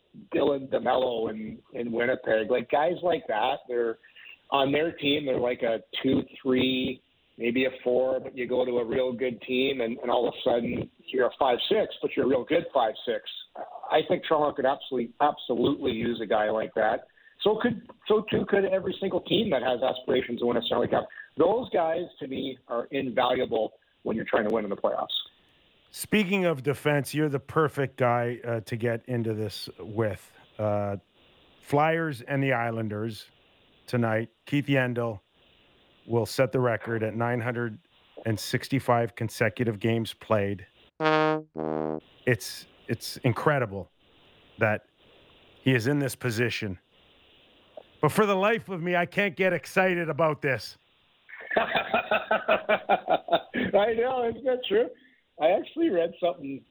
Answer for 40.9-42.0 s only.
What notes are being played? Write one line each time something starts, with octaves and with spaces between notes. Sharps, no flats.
D#3
D#2